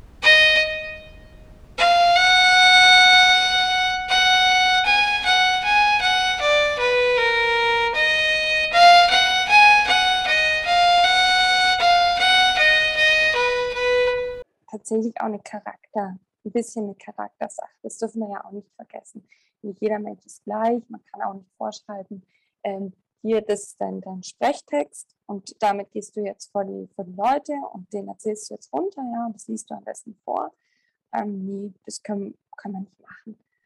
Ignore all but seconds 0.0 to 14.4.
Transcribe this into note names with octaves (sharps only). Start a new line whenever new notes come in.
D#5
F5
F#5
F#5
G#5
F#5
G#5
F#5
D5
B4
A#4
D#5
F5
F#5
G#5
F#5
D#5
F5
F#5
F5
F#5
D#5
D#5
B4
B4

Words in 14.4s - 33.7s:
tatsächlich auch eine Charakter, ein bisschen eine Charaktersache. Das dürfen wir ja auch nicht vergessen. Nicht jeder Mensch ist gleich. Man kann auch nicht vorschreiben, ähm, hier, das ist dein, dein Sprechtext und damit gehst du jetzt vor die, vor die Leute und den erzählst du jetzt runter, ja, und das liest du am besten vor ähm, nee, das können, kann man nicht machen.